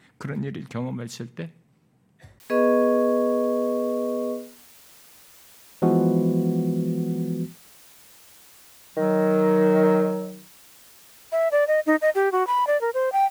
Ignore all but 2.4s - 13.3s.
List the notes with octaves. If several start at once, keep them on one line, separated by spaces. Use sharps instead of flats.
B3 G#4 B4 D#5 C#6
E3 F3 G#3 B3 F#4
D#3 F#3
E5
D5
D#5
D#4
D#5
G4
F#4
B5
D5
A#4
C5
G5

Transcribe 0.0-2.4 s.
그런 일을 경험했을 때